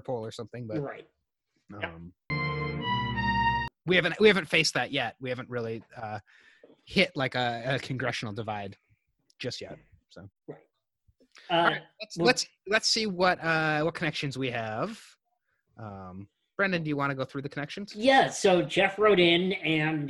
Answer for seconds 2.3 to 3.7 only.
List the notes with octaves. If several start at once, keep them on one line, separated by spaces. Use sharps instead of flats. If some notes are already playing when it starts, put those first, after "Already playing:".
Already playing: D#2 D3 F3 A#3 C6
C2 A#2 G3 B5
A#5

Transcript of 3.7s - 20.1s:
we haven't we haven't faced that yet. We haven't really uh hit like a, a congressional divide just yet Uh, all right let's well- let's let's see what uh what connections we have. Um brendan do you want to go through the connections Yeah, so Jeff wrote in and